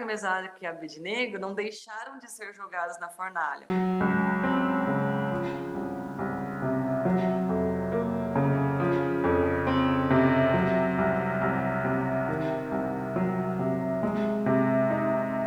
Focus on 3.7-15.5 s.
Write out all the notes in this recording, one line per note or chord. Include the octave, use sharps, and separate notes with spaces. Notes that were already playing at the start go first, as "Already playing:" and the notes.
Already playing: F#3
C#2
C4
C#3
F3
C2
C2
C3
F#3
F2
A#3
C#3
F3
F2
C4
C3
F#3
C2
C2
C3
D#3
C2
F#3
C3
G#3
C3
D#4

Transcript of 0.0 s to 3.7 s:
Mesaque e Abednego não deixaram de ser jogados na fornalha,